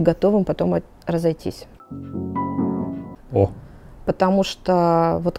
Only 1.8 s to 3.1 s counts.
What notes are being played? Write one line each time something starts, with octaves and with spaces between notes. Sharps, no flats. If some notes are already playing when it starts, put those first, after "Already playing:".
Already playing: E6
F#1
F#2 F#3 A3
F#1 B5
F#2 F#3 A3
A1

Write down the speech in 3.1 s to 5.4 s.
О. Потому что вот